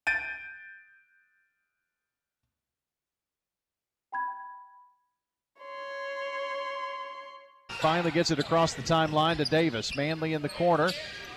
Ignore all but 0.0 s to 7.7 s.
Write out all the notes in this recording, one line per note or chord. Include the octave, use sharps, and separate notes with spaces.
G6 A6 D7 D#7
G5 B5 G#6
C#5 C6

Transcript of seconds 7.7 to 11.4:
Finally gets it across the timeline to Davis. Manley in the corner.